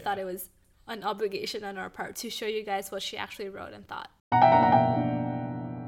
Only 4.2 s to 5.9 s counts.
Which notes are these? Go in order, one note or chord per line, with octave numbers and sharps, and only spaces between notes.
B2 F#5 A#5
E5 G5
A#3 D4 F#5 A#5
F#5 A#5
B2 E5 G5
A#3 D4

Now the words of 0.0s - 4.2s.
thought it was an obligation on our part to show you guys what she actually wrote and thought,